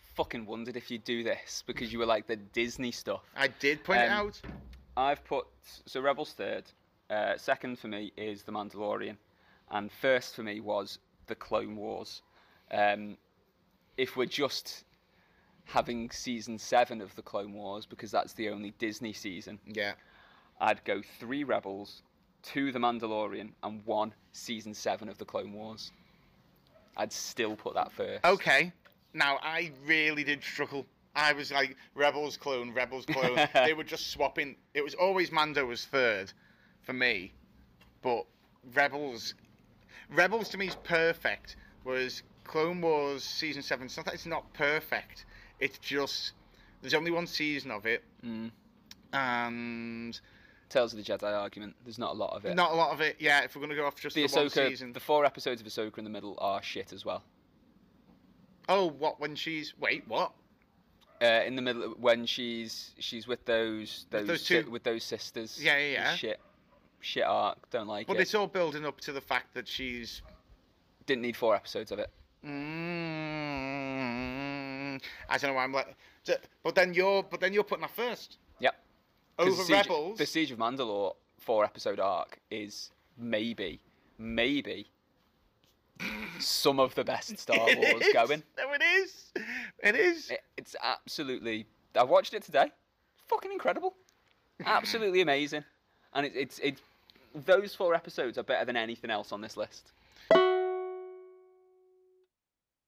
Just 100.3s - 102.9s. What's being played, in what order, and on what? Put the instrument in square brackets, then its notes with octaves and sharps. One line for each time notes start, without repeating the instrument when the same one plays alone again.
[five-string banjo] F#4 E5